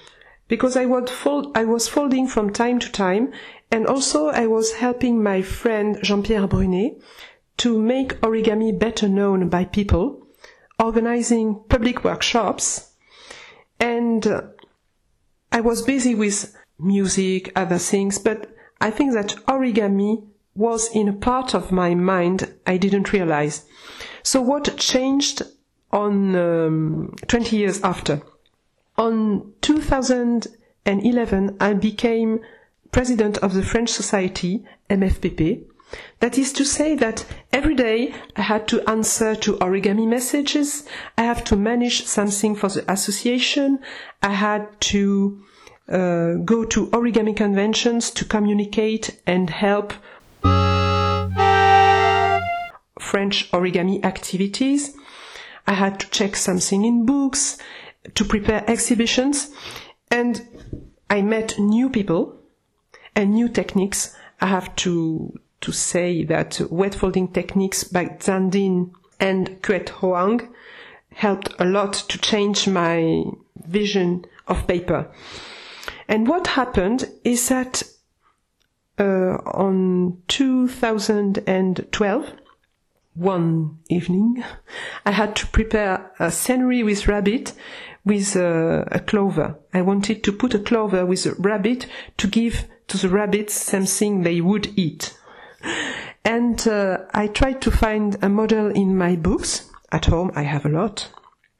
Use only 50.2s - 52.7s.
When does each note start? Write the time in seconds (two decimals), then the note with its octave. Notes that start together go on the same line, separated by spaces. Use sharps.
50.45 F#2 C#4 G#4 E6
51.38 G4 A4 G5 A#5
51.98 F5